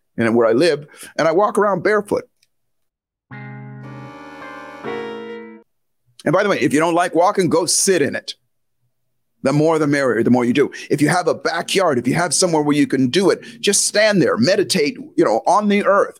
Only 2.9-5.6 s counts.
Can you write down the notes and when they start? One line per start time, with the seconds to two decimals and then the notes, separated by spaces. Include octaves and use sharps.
3.31 C3 G#3
3.83 D#2 C#4 D4
4.41 C5
4.84 C#3 A3 E4 F#4 A#4 F#5